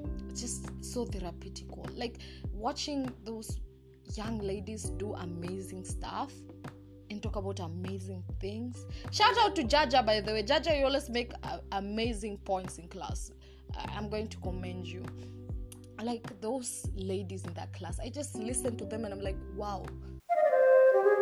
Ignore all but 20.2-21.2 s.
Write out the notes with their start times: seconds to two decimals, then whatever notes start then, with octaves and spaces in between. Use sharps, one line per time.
20.30 F5
20.36 D#5
20.44 D5
20.51 C5
20.93 G4
21.04 G#4